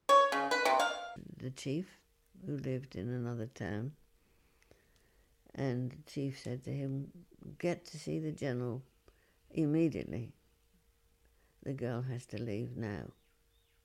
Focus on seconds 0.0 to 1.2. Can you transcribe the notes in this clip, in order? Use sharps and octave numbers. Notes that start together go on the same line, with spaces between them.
C#5
C#3
B4
C3
F5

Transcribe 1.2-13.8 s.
the chief, who lived in another town, and the chief said to him, Get to see the general immediately. The girl has to leave now.